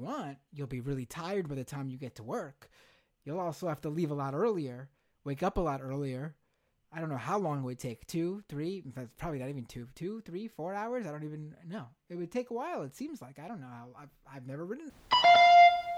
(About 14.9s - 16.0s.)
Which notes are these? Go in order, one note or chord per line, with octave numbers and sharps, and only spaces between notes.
B5
F5
F5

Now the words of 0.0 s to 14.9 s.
want. You'll be really tired by the time you get to work. You'll also have to leave a lot earlier, wake up a lot earlier, I don't know how long it would take. Two, three, probably not even two, two, three, four hours. I don't even know. It would take a while. It seems like I don't know. I've I've never ridden